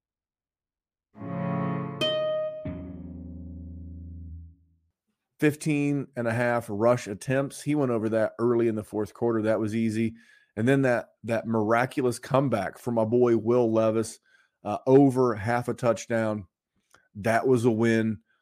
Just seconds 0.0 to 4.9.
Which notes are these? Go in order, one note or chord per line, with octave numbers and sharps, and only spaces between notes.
A2 C#3 F3
D#5
E2 E3 F#3 C#4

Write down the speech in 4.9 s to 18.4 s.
15 and a half rush attempts. He went over that early in the fourth quarter. That was easy. And then that that miraculous comeback from my boy Will Levis uh, over half a touchdown. That was a win.